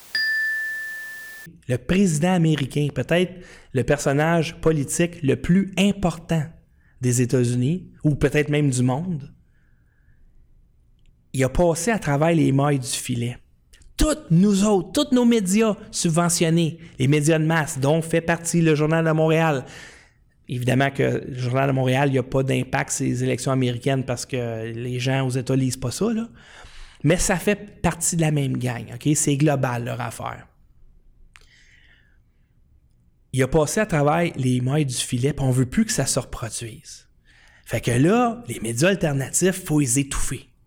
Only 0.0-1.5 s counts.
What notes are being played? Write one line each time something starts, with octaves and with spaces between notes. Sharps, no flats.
A6